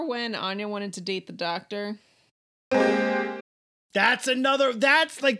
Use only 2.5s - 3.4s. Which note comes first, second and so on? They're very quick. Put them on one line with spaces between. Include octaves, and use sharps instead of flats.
C4 G#3 A#3 G4